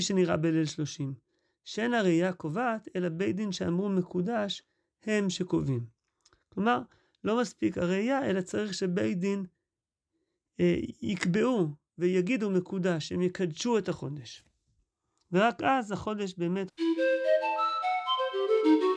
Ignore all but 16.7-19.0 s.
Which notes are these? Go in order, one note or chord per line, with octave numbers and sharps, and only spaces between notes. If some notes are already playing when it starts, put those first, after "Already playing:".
E4
C5
D#5
A5
E6
F#5
C6
C5
G4
A4
D#4
F#4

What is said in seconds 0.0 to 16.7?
שנראה בליל שלושים. שאין הראייה קובעת, אלא בית דין שאמרו מקודש, הם שקובעים. כלומר, לא מספיק הראייה, אלא צריך שבית דין אה, יקבעו ויגידו מקודש, הם יקדשו את החודש. ורק אז החודש באמת